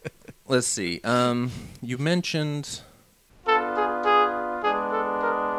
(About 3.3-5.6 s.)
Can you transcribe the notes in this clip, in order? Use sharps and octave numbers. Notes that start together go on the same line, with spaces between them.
B3 D4 F4 A4
G#4
G#4
G#3 B3 D4 G#4
A4
A#4